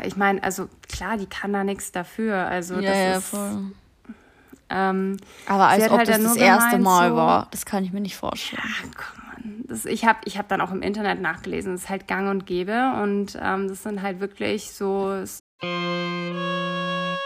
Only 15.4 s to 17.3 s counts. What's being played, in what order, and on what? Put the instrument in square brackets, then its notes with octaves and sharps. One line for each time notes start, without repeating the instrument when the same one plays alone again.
[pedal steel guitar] F3 [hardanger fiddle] C5
[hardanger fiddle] C#5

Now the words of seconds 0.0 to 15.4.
ich meine, also klar, die kann da nichts dafür. Also ja, das ja, ist, voll. Ähm, Aber als ob halt das das erste Mal so, war, das kann ich mir nicht vorstellen. Ja, komm, das, ich habe ich hab dann auch im Internet nachgelesen, das ist halt gang und gäbe und ähm, das sind halt wirklich so, es